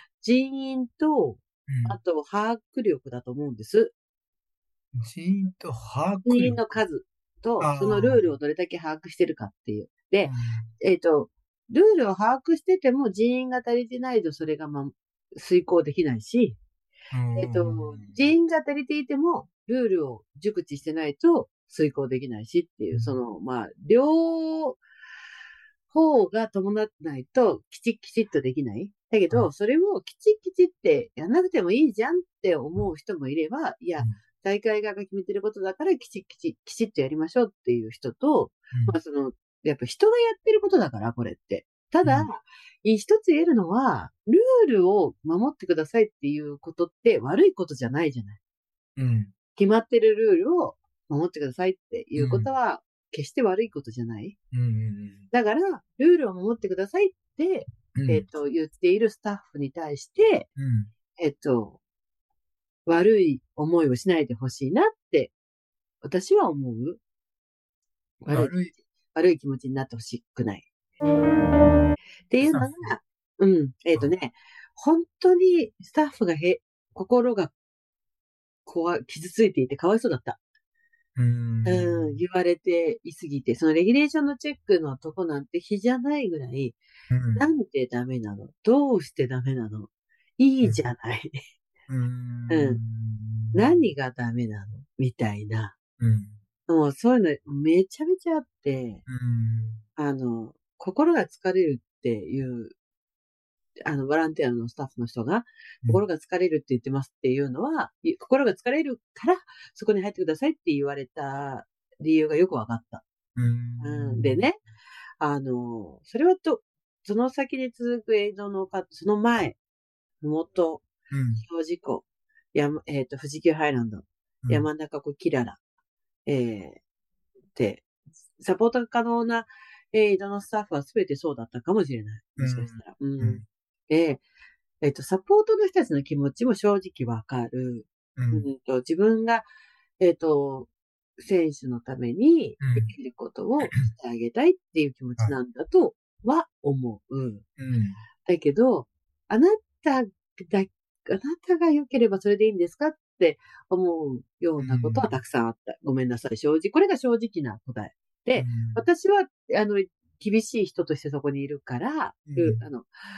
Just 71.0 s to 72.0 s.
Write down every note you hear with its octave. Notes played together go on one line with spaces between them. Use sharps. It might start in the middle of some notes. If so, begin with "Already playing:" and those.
Already playing: D#3 D4
A#3
D#4
D#2
D4
D#2